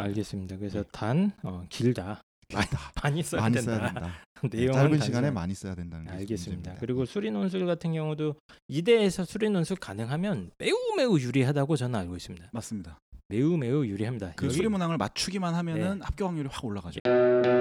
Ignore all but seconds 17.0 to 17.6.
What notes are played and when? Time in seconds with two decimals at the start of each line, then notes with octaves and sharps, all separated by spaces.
17.05 B2
17.44 B2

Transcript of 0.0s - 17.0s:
알겠습니다. 그래서 예. 단 어, 길다. 길다. 많이 써야 많이 된다. 써야 된다. 네, 내용은 짧은 단순- 시간에 많이 써야 된다는 게 알겠습니다. 문제입니다. 그리고 수리 논술 같은 경우도 이대에서 수리 논술 가능하면 매우 매우 유리하다고 저는 알고 있습니다. 맞습니다. 매우 매우 유리합니다. 그 여기- 수리 문항을 맞추기만 하면은 네. 합격 확률이 확 올라가죠.